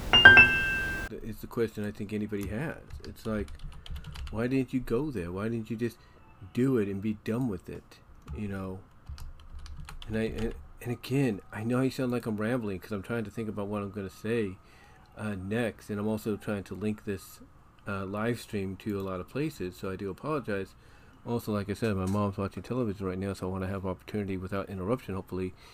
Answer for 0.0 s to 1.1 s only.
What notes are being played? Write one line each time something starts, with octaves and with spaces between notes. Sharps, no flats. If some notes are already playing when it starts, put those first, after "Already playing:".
F7
G6
E7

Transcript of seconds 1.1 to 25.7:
is the question I think anybody has. It's like, why didn't you go there? Why didn't you just do it and be done with it, you know. And I and, again, I know I sound like I'm rambling because I'm trying to think about what I'm going to say uh, next, and I'm also trying to link this uh, live stream to a lot of places. So I do apologize. Also, like I said, my mom's watching television right now, so I want to have opportunity without interruption, hopefully,